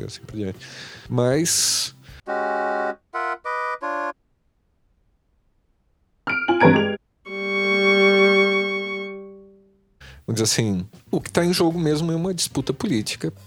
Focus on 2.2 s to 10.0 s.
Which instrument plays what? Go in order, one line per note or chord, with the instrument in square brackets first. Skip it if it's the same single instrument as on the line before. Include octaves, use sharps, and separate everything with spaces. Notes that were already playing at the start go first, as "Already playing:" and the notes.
[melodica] G#3 C#4 F#4 G4
F4 A#4 E5 F#5
B4 D#5 D6
D4 F4 C#5
[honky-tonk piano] F6 D7
F4 G#5 F#7
G2 C4 B4 A#5 G#6 D7
G#3 G4 F7
[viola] G3 C#6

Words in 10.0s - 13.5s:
vamos dizer assim, o que está em jogo mesmo é uma disputa política